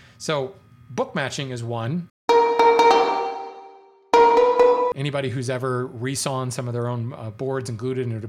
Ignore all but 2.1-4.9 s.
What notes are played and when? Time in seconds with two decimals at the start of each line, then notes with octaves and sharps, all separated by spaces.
2.29 A#4
2.59 A#4
2.79 A#4
2.91 G4
4.14 A#4
4.37 B4
4.59 B4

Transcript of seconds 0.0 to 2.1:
So book matching is one.